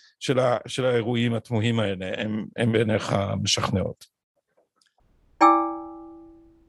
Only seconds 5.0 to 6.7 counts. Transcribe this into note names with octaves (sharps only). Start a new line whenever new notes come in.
E4 D5 G5 G#5 D6 E6